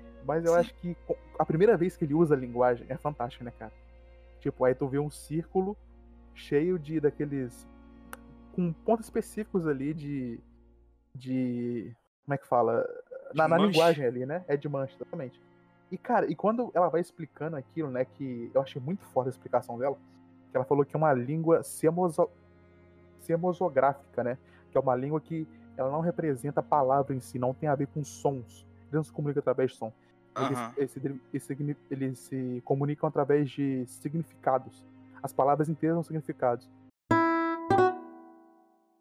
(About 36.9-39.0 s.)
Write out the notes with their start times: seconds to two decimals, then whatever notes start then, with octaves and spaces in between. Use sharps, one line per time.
37.11 E4
37.70 G4
37.78 F#4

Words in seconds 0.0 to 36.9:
Mas eu Sim. acho que a primeira vez que ele usa a linguagem é fantástica, né, cara? Tipo, aí tu vê um círculo cheio de daqueles. com pontos específicos ali de. de como é que fala? Na, na linguagem ali, né? É de mancha, exatamente. E, cara, e quando ela vai explicando aquilo, né? Que eu achei muito forte a explicação dela. Que ela falou que é uma língua semoso... semosográfica, né? Que é uma língua que ela não representa a palavra em si, não tem a ver com sons. Eles não se comunicam através de som. Eles, uhum. eles, se comunicam através de significados. As palavras inteiras são significados.